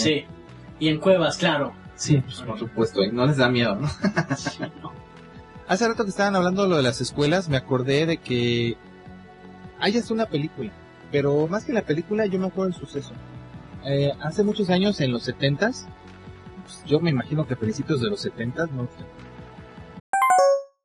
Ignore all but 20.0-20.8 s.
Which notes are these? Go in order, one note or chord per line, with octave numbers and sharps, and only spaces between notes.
G5
C6
F#5
C#5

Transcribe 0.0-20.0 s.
sí. Y en cuevas, claro. Sí, pues, por supuesto, y no les da miedo, ¿no? Sí, no. Hace rato que estaban hablando de lo de las escuelas, me acordé de que hay hasta una película, pero más que la película yo me acuerdo del suceso. Eh, hace muchos años, en los setentas, pues, yo me imagino que a principios de los setentas, no